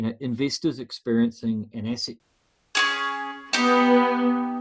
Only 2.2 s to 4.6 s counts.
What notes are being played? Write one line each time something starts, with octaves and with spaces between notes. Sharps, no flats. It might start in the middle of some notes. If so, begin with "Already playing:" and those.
C#4 F#4 G#4
B3 D#4 G4